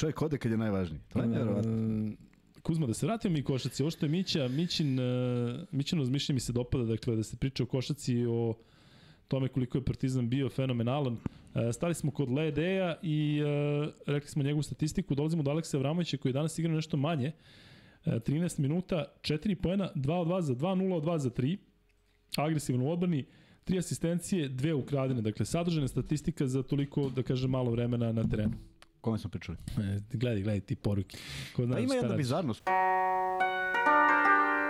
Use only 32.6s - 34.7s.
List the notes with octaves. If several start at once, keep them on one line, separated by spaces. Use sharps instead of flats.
F#3
F#5
A#4
D4
C5
G4